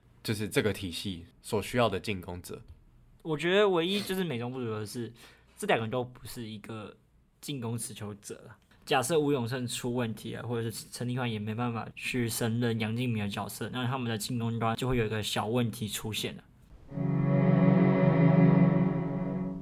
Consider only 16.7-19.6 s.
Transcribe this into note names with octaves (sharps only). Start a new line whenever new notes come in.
C#3 E3 F#3